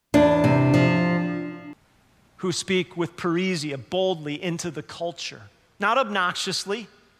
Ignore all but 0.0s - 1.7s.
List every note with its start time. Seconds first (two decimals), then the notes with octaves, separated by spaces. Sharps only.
0.14 E2 D4
0.44 C3
0.74 F3